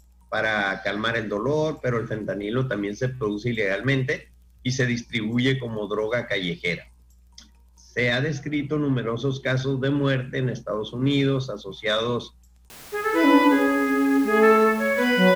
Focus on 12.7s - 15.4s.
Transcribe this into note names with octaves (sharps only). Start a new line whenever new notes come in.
G#4
A4
E4 B4
C#4
D4
C#4 G#4
C#4
A3 G#4
A4
A4
C#5
B3 B4
F#3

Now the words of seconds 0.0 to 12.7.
para calmar el dolor, pero el fentanilo también se produce ilegalmente y se distribuye como droga callejera. Se ha descrito numerosos casos de muerte en Estados Unidos asociados